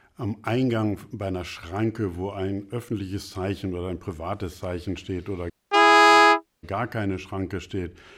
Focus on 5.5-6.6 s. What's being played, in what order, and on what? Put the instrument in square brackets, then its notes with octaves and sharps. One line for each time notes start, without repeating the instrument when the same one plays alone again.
[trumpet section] E4 G#4